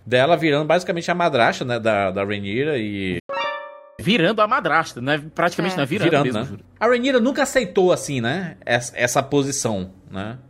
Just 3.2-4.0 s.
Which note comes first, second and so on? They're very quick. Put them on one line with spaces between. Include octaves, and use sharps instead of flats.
C#5 E6 A#5 D6 D5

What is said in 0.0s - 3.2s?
Dela virando basicamente a madrasta, né? Da, da Rhaenyra e...